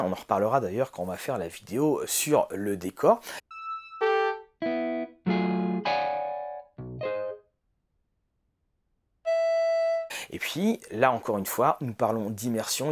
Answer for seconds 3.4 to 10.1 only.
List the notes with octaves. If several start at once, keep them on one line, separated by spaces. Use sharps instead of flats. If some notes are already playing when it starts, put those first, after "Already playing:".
E6
G4 A4
B3 E4
F#3 A3 F4 G#4
C#5 D5 F5 F#5 G#5 B5
B1
G#4 C5 D#5
E5